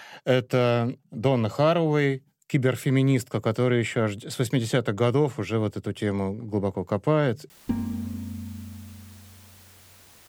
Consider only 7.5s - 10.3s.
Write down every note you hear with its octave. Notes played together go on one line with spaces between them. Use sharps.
F#2 G#3 A#3 C4